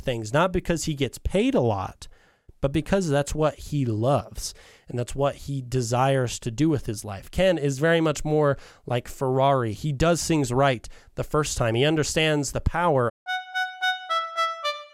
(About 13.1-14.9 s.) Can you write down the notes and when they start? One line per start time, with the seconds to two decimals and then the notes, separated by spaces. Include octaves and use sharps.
13.27 F#5
13.55 F#5
13.82 F#5
14.10 E5
14.36 E5
14.64 D5